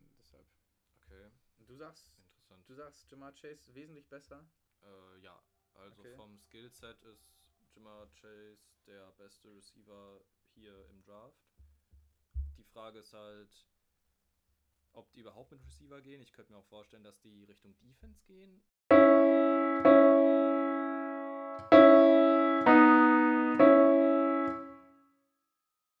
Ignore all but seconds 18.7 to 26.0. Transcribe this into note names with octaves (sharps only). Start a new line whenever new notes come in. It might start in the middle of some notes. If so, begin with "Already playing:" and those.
C#4 E4
C#4 E4
C#4 E4
B3 D#4
C#4 E4